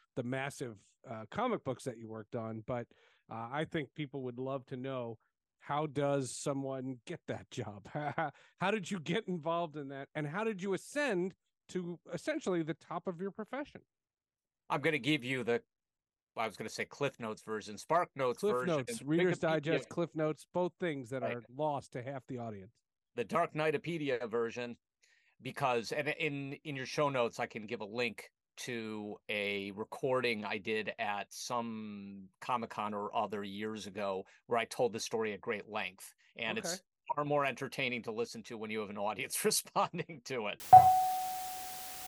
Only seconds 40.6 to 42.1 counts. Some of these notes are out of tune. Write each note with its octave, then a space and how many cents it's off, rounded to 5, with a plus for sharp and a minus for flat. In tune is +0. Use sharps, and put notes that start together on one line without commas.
F#5 +10